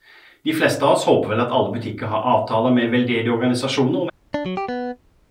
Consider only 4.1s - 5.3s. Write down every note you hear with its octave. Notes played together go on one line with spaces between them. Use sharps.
D4
F#3
G4
B3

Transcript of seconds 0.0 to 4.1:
De fleste av oss håper vel at alle butikker har avtaler med veldedige organisasjoner om